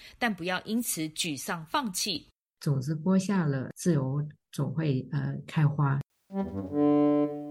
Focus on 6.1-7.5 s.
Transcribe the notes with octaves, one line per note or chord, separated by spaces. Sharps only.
G3
E2
G2
F#2
D3